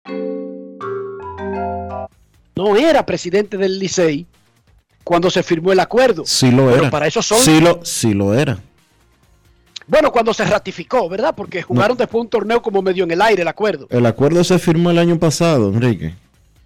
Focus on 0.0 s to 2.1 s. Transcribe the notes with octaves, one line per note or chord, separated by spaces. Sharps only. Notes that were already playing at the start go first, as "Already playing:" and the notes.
G3 B3 C#4 F#4 A4 C5
A#2 G4 G#4 C#6 E6 F6
F2 B5
G3 B3 G4 D#5 A#5
F2 C5 F5 F6
D#5 E5 F#5 G5 B5 D6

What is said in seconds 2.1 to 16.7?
no era presidente del Licey cuando se firmó el acuerdo. Sí lo Pero era. para eso son. Sí lo, sí lo era. Bueno, cuando se ratificó, ¿verdad? Porque jugaron después un torneo como medio en el aire el acuerdo. El acuerdo se firmó el año pasado, Enrique.